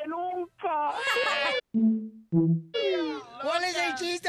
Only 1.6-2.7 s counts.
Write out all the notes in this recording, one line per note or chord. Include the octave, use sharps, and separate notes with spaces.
A3
E3